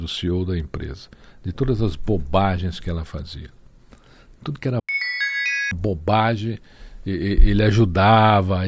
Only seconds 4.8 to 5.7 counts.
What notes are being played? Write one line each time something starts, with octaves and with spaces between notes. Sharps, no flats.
C#7
B6
G#6
D#7